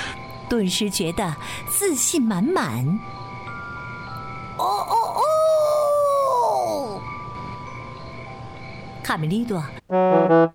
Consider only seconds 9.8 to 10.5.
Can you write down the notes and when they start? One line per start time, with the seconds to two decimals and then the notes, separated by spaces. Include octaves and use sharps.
9.91 F#3
10.11 E3
10.29 E3